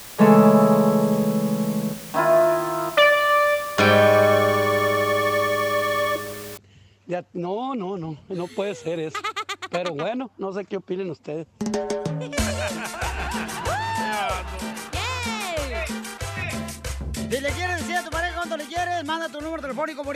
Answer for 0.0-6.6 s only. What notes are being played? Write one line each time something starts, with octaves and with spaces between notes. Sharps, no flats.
C#3 E3 G#3 A3 A4
D#3 E4 F4
D5
G#2 G3 D5 G5 C#6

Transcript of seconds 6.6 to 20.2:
ya- no, no, no, no puede ser eso. Pero bueno, no sé qué opinen ustedes. Si le quieres decir a tu pareja cuando le quieres, manda tu número telefónico por